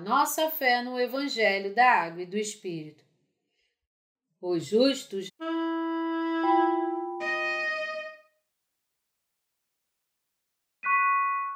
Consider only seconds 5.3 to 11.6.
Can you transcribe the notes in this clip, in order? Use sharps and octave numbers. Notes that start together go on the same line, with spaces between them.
E4
F4 G5 B5
D#5
C#6 F#6 B6 D#7